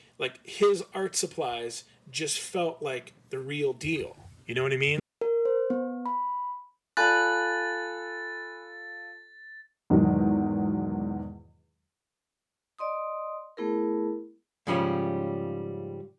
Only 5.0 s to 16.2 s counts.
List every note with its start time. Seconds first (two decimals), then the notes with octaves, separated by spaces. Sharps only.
5.21 A#4
5.45 C5
5.70 B3
6.06 B5
6.97 F4 A4 D5 G#5 B5 F#6 A6
9.90 E2 G#2 B2 D#3 F#3
12.79 D5 D#5 C6 D#6
13.57 A3 B3 E4 G#4 A#4
14.67 G#2 C#3 F3 G3 C4 C#4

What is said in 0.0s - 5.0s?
like his art supplies just felt like the real deal. You know what I mean?